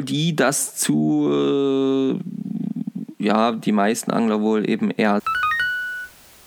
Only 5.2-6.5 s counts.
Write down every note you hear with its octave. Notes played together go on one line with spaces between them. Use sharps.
E6
F#6
D#6
A#6
F#6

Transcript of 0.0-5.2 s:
die, dass zu äh, ja, die meisten Angler wohl eben eher